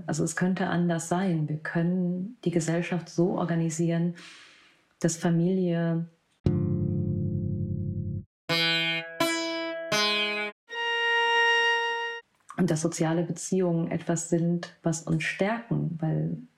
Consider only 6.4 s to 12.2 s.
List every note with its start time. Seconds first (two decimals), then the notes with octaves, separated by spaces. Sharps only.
6.46 F#1 G#2 D3 F3
8.49 E3
9.20 E4
9.92 G#3
10.73 A#4 A#5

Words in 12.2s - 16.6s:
und dass soziale Beziehungen etwas sind, was uns stärken, weil